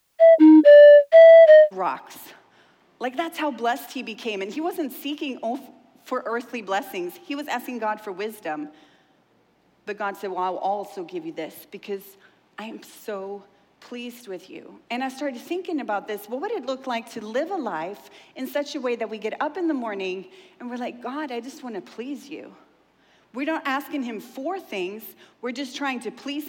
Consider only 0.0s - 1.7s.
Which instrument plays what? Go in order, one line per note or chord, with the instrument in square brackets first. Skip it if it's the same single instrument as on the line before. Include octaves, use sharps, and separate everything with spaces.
[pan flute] E5
D#4
D5
E5
D#5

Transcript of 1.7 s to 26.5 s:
rocks. Like that's how blessed he became. And he wasn't seeking for earthly blessings, he was asking God for wisdom. But God said, Well, I'll also give you this because I am so pleased with you. And I started thinking about this. What would it look like to live a life in such a way that we get up in the morning and we're like, God, I just want to please you? We're not asking him for things. We're just trying to please